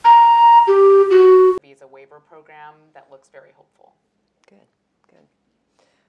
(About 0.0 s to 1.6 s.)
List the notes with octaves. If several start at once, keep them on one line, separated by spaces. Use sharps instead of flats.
A#5
G4
F#4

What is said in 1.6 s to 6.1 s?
visa waiver program that looks very hopeful. Good, good.